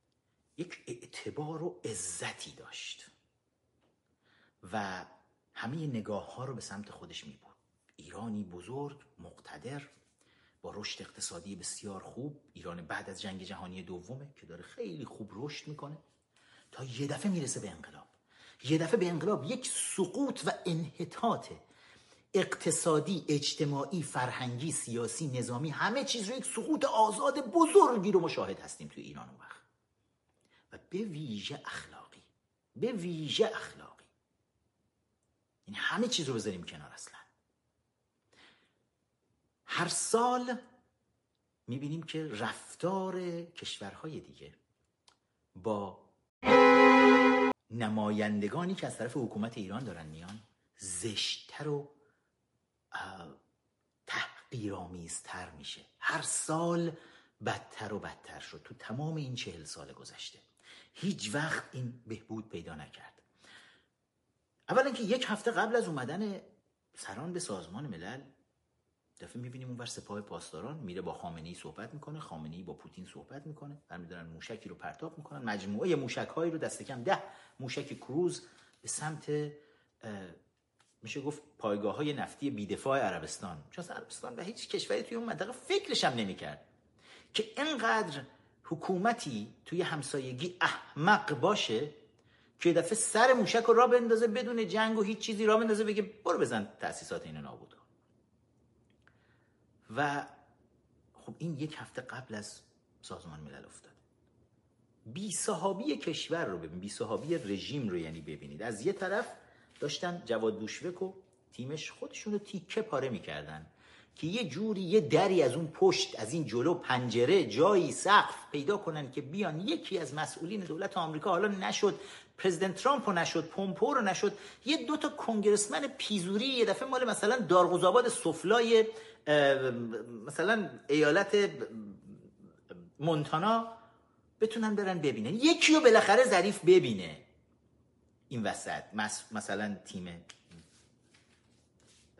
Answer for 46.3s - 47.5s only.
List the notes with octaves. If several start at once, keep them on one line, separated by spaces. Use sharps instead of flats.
C4 G#4 B4